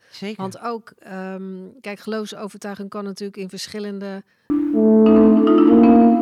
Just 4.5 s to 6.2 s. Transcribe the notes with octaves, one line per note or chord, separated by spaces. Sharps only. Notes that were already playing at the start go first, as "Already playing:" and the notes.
Already playing: D4 E4
A3
C#4 D#4
C4 D4
D4 E4
D#4 F4
D4 E4
A#3 C#4 D#4
B3 C#4